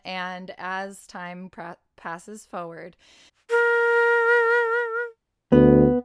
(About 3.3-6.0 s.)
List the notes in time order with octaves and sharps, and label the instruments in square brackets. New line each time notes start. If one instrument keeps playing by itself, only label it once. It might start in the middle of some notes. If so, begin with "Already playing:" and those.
[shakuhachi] A#4
[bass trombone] D2 [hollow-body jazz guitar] B3